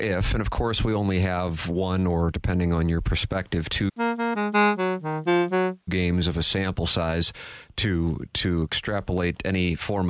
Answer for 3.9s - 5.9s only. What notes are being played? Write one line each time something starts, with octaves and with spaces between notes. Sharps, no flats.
A#3
A#3
G#3
G#3
F#3
D#3
F3
F#3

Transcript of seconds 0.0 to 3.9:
if, and of course, we only have one, or depending on your perspective, two